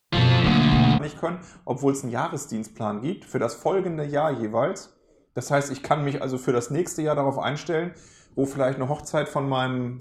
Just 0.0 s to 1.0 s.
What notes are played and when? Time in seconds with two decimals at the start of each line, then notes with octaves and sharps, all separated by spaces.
0.13 F#2 B2 F3 A4
0.44 D2 D3 F#3 A#3
0.72 B2 A#3